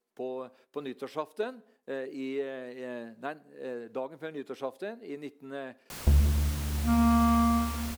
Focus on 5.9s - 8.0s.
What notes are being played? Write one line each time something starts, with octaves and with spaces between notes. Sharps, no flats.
D2
A#3